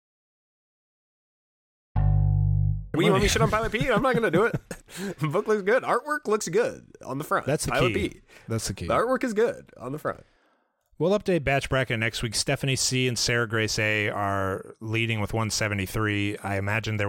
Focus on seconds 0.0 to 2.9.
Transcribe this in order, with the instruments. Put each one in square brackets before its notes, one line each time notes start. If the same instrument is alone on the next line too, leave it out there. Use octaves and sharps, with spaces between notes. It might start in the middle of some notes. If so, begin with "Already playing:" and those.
[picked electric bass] G1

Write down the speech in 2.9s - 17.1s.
We want me shit on Pilot Pete? I'm not going to do it. book looks good. Artwork looks good on the front. That's the Pilot key. Pete. That's the key. The artwork is good on the front. We'll update batch bracket next week. Stephanie C and Sarah Grace A are leading with 173. I imagine there